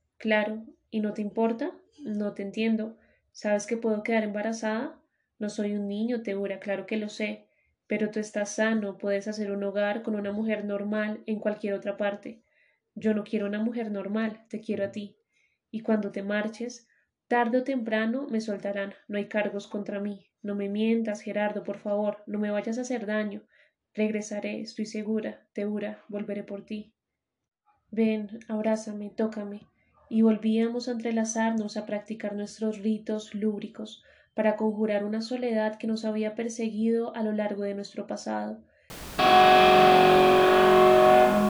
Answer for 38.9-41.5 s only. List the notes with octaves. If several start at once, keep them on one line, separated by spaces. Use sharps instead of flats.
G#3 F#4